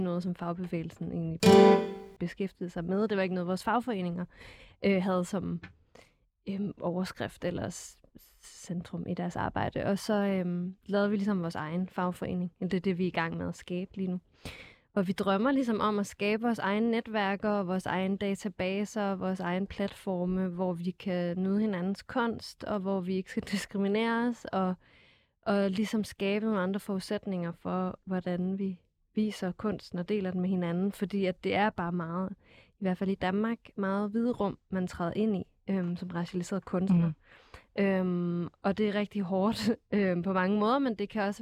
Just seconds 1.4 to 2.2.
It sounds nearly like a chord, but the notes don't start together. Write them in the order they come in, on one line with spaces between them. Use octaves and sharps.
A3 G3 F4 B3